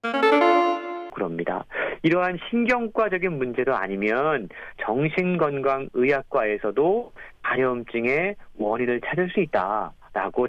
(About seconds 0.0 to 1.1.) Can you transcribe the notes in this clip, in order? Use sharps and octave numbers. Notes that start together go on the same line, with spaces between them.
A#3
C#4
A4
D4
F4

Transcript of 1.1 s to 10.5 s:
그럽니다. 이러한 신경과적인 문제도 아니면 정신건강의학과에서도 가려움증의 원인을 찾을 수 있다라고